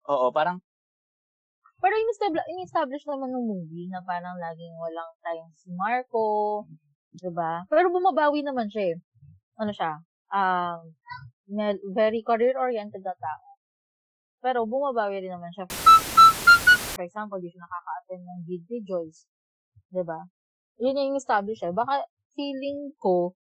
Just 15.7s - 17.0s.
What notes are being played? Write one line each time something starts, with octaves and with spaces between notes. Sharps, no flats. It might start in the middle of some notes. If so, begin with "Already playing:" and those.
E6
E6
F6
F#6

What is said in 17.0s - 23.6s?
For example, di siya nakaka-attend ng gig ni Joyce. 'di ba? Yun yung establish eh. Baka feeling ko,